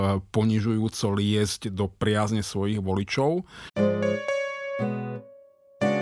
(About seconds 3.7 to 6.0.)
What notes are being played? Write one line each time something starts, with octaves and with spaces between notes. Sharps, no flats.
G#2 F3 G#3 D5
C#5
C#5
B2 G#3 B3
C#3 G#3 B3 D4 F#4 D5